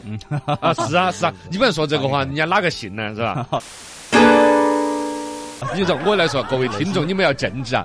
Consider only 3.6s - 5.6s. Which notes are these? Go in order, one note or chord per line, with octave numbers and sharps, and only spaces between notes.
A#3 D4 G#4 A4 B4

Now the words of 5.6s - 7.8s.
你说我来说，各位听众， 你们要正直啊！